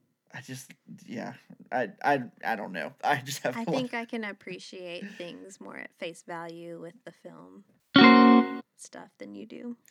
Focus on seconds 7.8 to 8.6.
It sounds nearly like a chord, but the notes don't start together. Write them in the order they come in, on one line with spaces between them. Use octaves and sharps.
C#4 F#4 A#3 C5